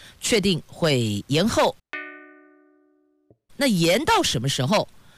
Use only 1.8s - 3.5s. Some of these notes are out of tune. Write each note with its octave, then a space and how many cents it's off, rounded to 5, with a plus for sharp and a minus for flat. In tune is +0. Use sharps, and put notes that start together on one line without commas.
D4 +30 F#4 +0 D#5 +30